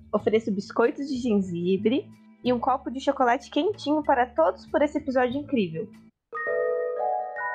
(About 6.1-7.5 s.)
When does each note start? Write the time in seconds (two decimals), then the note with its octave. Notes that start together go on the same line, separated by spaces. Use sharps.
6.33 A#4 D#6 A#6
6.47 A4 B4 D5 E5
6.96 D5 D#5 F#5 G#5
7.36 B5 F#6 A#6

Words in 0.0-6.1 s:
Ofereço biscoitos de gengibre e um copo de chocolate quentinho para todos por esse episódio incrível.